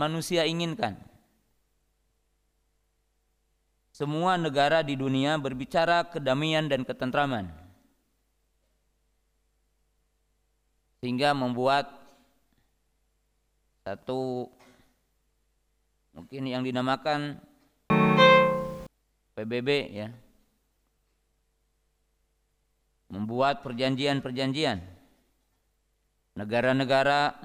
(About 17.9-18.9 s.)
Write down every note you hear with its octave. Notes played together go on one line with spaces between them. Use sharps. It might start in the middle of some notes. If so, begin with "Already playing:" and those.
Already playing: D#3 F#3 A3
C5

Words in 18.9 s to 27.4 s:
PBB ya. Membuat perjanjian-perjanjian Negara-negara